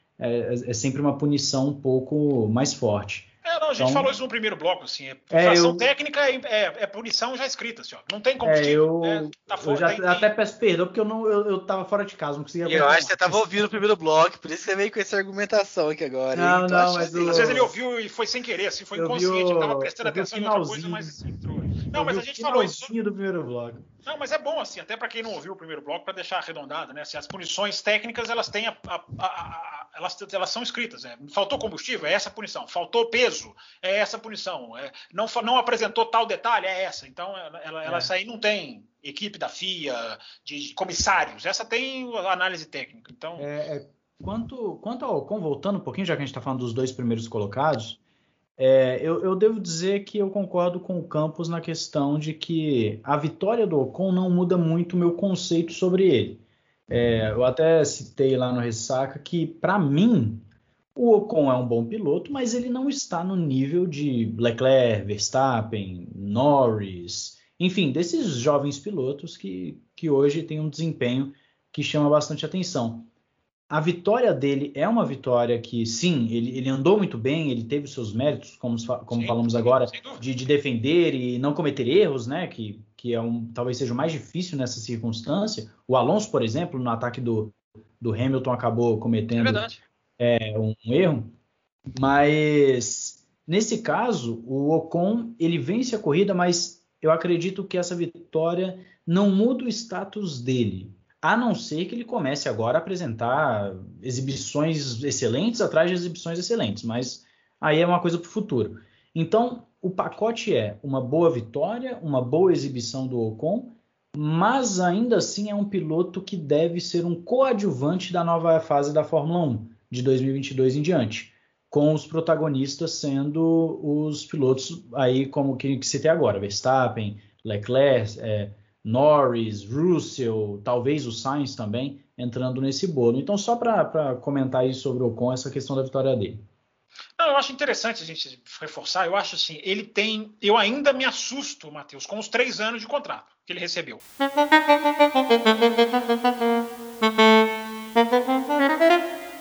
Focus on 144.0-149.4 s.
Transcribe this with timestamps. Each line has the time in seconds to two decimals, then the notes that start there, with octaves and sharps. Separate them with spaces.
144.20 C#4
144.37 D4
144.52 D#4
144.69 D4
144.84 D4
144.99 D4
145.15 C4
145.30 A#3
145.46 A3
145.61 A#3
145.78 A#3
145.93 B3
146.08 A#3
146.24 B3
146.41 A#3
147.02 A3
147.18 A3
147.96 A#3
148.12 B3
148.28 C4
148.49 D4
148.59 C#4
148.69 D#4
148.80 E4
148.90 F4